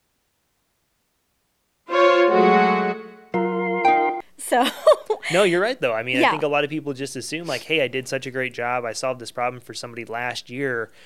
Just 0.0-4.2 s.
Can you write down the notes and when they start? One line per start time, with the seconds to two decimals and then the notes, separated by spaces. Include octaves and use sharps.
1.90 F4 C5 C#5
2.30 F#3 G#3 A3 F#4
3.34 F#3 F4 A#4 C6
3.85 D#4 G5